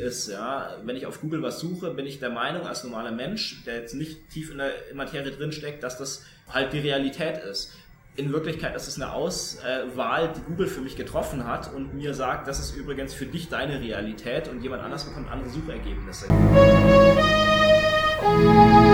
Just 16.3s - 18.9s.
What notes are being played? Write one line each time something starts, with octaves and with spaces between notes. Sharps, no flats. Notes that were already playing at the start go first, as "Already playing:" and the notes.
Already playing: G#1 G#2 E3
C#5
C#5
D#5
B1 A2 E3 G#4